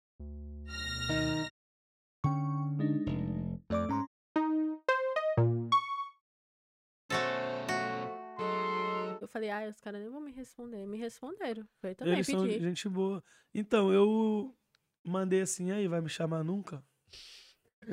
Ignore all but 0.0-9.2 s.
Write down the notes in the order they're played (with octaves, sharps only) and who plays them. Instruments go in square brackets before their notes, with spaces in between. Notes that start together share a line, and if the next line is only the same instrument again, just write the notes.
[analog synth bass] D2
[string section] B1 F6 A#6
[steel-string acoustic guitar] D#3 D#4
[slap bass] D3 C#4 [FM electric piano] G5 C#6
[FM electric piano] G#3 D4 D#4
[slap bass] F1
[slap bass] F2 [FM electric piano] A3 D5 D6
[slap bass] G#2 [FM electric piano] C#4 A#5 C6
[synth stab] D#4
C5
D#5
A#2
C#6
[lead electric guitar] B2 C#4 [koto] A3 F#4 A4 [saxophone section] C5
[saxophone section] F3 A3 [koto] F#4
[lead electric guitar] F#3 [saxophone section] G#3 D#4 A4 [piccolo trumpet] C6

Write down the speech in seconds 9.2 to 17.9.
Eu falei, ah, os caras nem vão me responder. Me responderam. Eu também eles são pedi. gente boa. Então, eu mandei assim, aí, vai me chamar nunca?